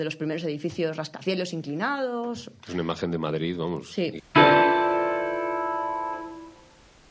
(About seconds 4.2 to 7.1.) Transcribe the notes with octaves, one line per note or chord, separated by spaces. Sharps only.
E4 F4 A4 B4 C5 D5